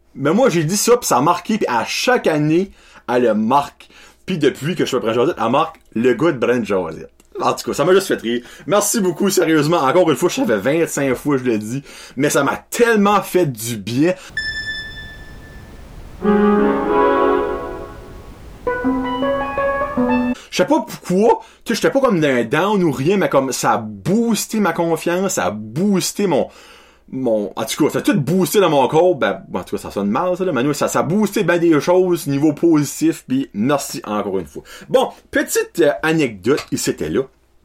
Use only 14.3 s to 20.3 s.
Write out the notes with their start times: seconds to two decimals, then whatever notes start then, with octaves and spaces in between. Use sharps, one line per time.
14.37 A6
16.22 F#3 G#3 G4 G#4
16.56 D#3 C#4 D4
16.87 C#4 E4 F#4 G#4 B4
18.67 B4
18.84 C4
19.04 B5
19.22 C#5
19.41 G#5
19.57 C#5
19.81 D5
19.97 B3
20.09 A5